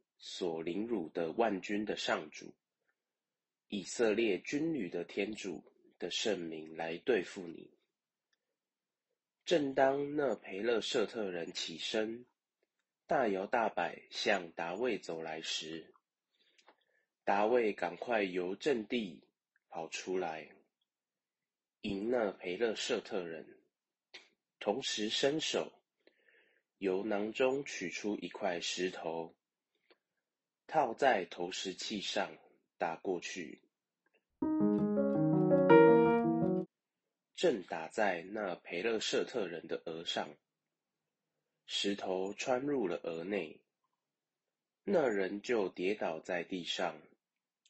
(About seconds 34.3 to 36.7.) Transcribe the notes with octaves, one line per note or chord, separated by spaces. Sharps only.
D#4
G#3
G#3
C#4
D#3
F#3
C#4
E3 A#4
A#3
A#3
E3
F#3